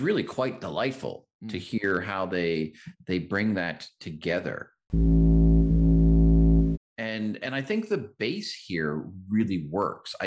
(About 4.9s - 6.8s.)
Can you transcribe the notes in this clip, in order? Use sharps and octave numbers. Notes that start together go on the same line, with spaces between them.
A1
A1